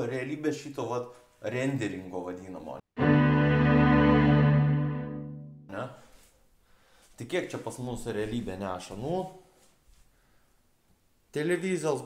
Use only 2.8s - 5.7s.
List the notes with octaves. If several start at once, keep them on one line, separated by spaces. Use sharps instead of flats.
D2 D3 B3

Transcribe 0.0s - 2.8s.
realybės šito vat, renderingo vadinamo,